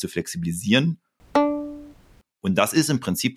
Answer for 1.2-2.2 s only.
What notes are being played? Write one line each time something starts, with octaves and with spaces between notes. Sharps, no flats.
D4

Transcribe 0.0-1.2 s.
zu flexibilisieren.